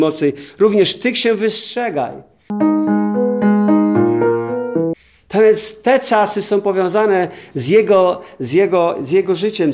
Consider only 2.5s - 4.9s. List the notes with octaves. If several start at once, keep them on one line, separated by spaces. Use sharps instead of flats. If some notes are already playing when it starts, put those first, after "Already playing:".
Already playing: G#3
D#4
G#3
B3
G#3
D#4
A#2
A#4
B3
E3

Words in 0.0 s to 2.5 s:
mocy. Również tych się wystrzegaj.